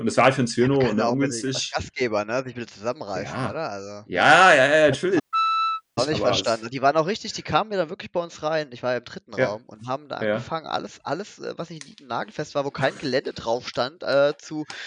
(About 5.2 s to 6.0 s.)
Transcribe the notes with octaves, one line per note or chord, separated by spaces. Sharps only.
E6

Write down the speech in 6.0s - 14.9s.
Auch nicht verstanden. Die waren auch richtig, die kamen mir dann wirklich bei uns rein. Ich war ja im dritten Ja. Raum und haben da Ja. angefangen, alles, alles, äh, was nicht nagelfest war, wo kein Gelände drauf stand, äh, zu